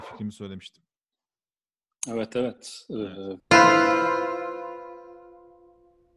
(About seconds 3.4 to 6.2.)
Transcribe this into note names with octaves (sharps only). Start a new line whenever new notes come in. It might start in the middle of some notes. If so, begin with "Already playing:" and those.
E4 F4 B4 C5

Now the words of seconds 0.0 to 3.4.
fikrimi söylemiştim. Evet evet Ee, Evet.